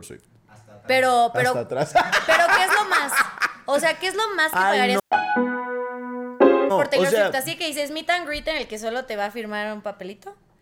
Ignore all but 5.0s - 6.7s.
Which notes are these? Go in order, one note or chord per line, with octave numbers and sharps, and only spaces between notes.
F#5 G#5 F#6
B3
C#4 F4 G4 G#4 C5 C#5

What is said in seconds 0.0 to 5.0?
Swift. Hasta atrás. Pero, pero, Hasta atrás. pero ¿qué es lo más? O sea, ¿qué es lo más que Ay, pagarías